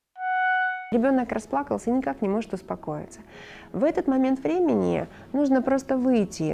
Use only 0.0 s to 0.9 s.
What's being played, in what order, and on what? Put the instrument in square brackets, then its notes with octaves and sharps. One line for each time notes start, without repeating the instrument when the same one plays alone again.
[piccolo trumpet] F#5